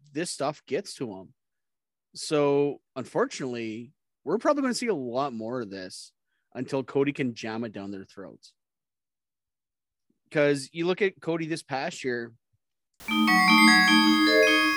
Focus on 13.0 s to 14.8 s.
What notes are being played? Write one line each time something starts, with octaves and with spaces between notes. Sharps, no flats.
A3 D#4
F#3 C#6 C#7
C7
A3 D#4
C7
F#3 G#6
A3 D#4
D#4
A4 C5 D#5
D#7
D#4 C#6 C#7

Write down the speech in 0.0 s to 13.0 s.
This stuff gets to him. So, unfortunately, we're probably going to see a lot more of this until Cody can jam it down their throats. Because you look at Cody this past year